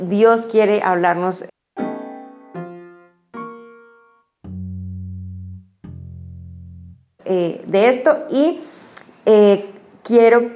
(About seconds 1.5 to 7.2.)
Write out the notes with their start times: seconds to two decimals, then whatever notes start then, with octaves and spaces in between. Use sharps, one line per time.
1.77 A3 B3 C#4 D#4 G4 G5
2.54 F3 F4
3.34 A#3 C#6
4.44 F#2
5.84 F2 C3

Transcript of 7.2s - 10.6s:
eh, de esto y quiero